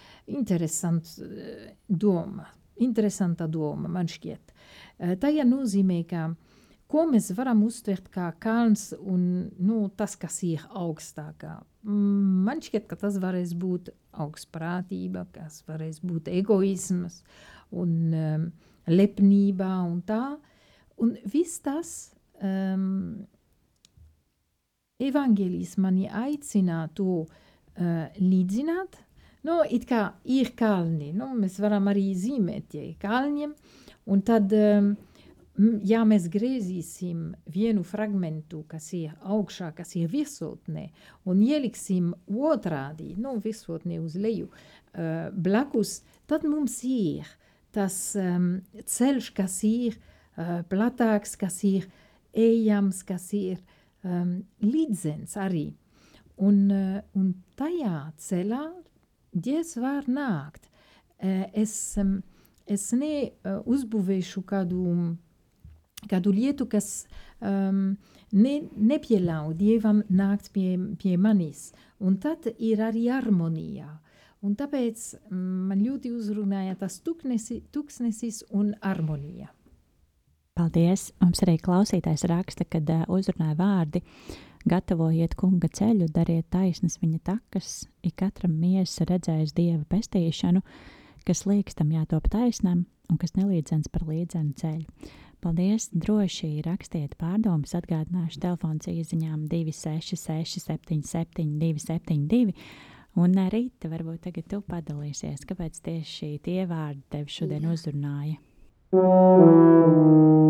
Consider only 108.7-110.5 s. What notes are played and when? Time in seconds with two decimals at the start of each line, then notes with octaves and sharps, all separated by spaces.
108.93 F#3
109.38 E3
109.84 D#3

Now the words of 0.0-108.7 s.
Interesants uh, doma, interesanta doma man šķiet. Uh, tajā nozīmē, ka ko mēs varam uztvert kā kalns un nu, tas, kas ir augstākā. Mm, man šķiet, ka tas varēs būt augstprātība, kas varēs būt egoisms un um, lepnība un tā. Un viss tas um, evangelijas mani aicina to uh, līdzināt. Nu, it kā ir kalni, nu, mēs varam arī zīmēt tie kalņiem, un tad, um, ja mēs griezīsim vienu fragmentu, kas ir augšā, kas ir virsotnē, un ieliksim otrādi, nu, virsotnē uz leju, uh, blakus, tad mums ir tas um, ceļš, kas ir uh, platāks, kas ir ejams, kas ir um, līdzens arī. Un, uh, un tajā ceļā Dievs var nākt. Uh, es, um, es neuzbūvēšu uh, kādu, kādu lietu, kas um, ne, nepieļauj Dievam nākt pie, pie manis. Un tad ir arī harmonija. Un tāpēc man ļoti uzrunāja tas tuksnesis un harmonija. Paldies! Mums arī klausītājs raksta, kad uh, uzrunāja vārdi. Gatavojiet kunga ceļu, dariet taisnas viņa takas, ik katram miesa redzējis dieva pestīšanu, kas līkstam jātop taisnam un kas nelīdzens par līdzenu ceļu. Paldies! Droši rakstiet pārdomas, atgādināšu telefons īziņām 266 77 272. Un Rīta, varbūt tagad tu padalīsies, kāpēc tieši tie vārdi tev šodien Jā. uzrunāja?